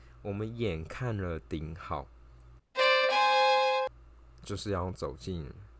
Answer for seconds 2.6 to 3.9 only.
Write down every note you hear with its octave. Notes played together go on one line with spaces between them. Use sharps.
C5 D5
C5 G#5